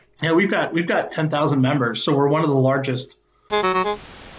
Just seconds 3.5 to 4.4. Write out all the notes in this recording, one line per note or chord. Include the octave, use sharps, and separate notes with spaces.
G#3
F#3
F#3
G#3